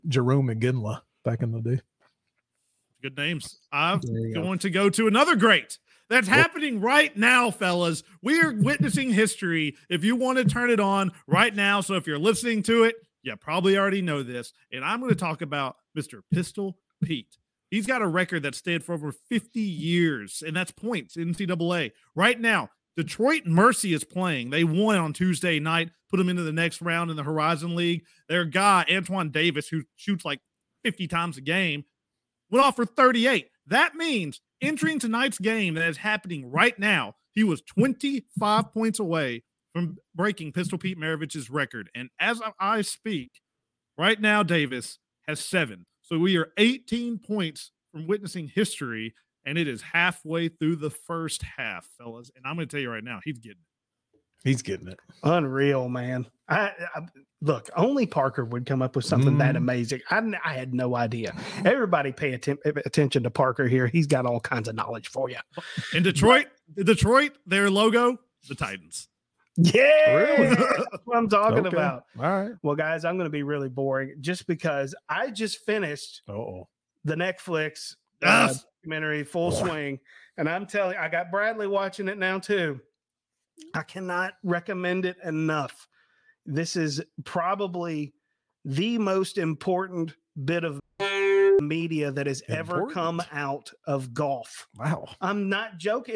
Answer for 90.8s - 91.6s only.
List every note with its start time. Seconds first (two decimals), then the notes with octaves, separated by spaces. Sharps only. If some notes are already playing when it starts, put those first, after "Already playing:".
91.00 G3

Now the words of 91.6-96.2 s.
media that has ever come out of golf. wow. I'm not joking.